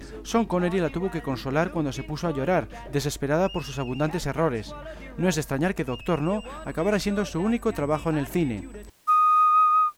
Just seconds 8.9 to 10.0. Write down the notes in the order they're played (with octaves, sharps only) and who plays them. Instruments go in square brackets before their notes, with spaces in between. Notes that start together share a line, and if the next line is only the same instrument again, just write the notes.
[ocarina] D#6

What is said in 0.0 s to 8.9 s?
Sean Connery la tuvo que consolar cuando se puso a llorar, desesperada por sus abundantes errores. No es de extrañar que Doctor No acabara siendo su único trabajo en el cine.